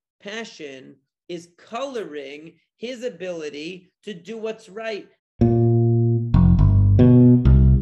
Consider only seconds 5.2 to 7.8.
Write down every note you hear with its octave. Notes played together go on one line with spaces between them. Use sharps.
A#2
F1
G1
B2
C2